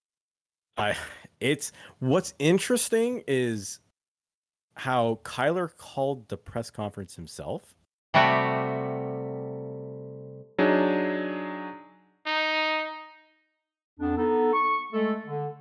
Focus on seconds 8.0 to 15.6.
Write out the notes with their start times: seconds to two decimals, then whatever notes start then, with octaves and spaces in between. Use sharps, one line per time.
8.14 C3 G3 A3 F#4
10.58 F#3 D4 D#4 G#4
12.26 D#4
14.00 F2 B3 D4
14.17 B3 D#4 A4
14.53 C#6
14.92 G#3 A3 A4
15.26 D3